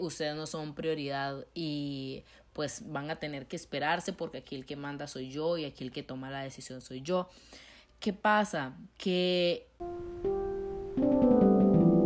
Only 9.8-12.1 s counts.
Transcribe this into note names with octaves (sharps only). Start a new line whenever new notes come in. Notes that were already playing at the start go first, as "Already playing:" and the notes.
Already playing: F4
G4
C4
D4
C4
B3
A3
G3
G3
E3
F3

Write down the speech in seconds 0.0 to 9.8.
ustedes no son prioridad y pues van a tener que esperarse porque aquí el que manda soy yo y aquí el que toma la decisión soy yo. ¿Qué pasa? Que